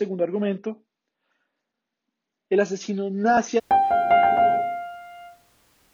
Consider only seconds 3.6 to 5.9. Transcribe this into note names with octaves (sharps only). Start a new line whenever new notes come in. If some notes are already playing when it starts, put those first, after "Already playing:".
G5
F5
F5
G5
F5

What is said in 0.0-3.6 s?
segundo argumento, el asesino nace